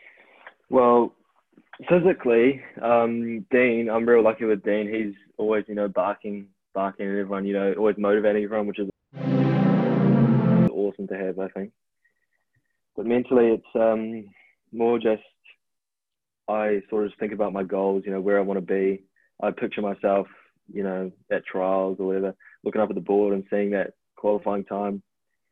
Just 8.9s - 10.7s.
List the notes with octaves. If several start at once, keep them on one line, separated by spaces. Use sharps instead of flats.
C#3 E3 G3 C4
C#3 E3 G3 A#3
C3 F3 A3